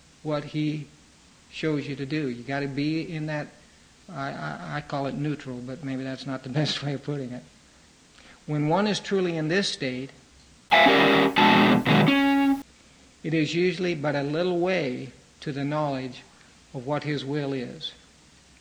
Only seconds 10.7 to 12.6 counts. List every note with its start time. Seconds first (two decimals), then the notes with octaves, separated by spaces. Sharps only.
10.73 E5 F5 G#5
10.86 C#4 G4 A#4 D5
11.38 F2 B2 G#3 D4 F#4 A5
11.87 B2 D3 D#3 F#3 G#3
12.08 C#4